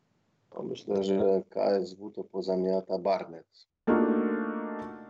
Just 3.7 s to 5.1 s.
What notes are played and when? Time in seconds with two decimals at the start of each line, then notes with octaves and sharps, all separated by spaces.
3.87 A3 A#3 D4 D#4 F4 F#4